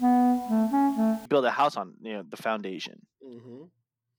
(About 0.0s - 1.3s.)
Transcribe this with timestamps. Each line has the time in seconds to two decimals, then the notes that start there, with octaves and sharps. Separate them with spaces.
0.01 B3
0.49 A3
0.72 C#4
0.96 A3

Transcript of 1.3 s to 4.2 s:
build a house on you know the foundation. Mm-hmm.